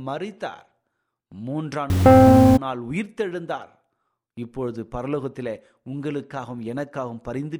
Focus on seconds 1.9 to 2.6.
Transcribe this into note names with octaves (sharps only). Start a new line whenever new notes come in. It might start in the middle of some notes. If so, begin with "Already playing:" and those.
Already playing: F#2
A2 C4
A#3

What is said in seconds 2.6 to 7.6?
நாள் உயிர்த்தெழுந்தார். இப்பொழுது பரலோகத்தில் உங்களுக்காகவும் எனக்காகவும் பரிந்து